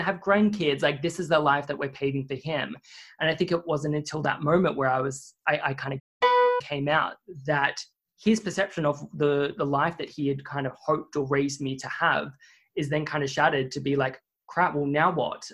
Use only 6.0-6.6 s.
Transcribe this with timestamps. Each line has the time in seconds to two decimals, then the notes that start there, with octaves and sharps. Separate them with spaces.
6.22 B3 B4 B5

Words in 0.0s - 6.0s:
have grandkids like this is the life that we're paving for him. And i think it wasn't until that moment where i was i, I kind of